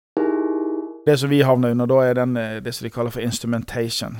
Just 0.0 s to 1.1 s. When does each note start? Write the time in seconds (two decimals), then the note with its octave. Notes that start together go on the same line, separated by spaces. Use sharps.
0.17 D#4 E4 G4 G#4 A#4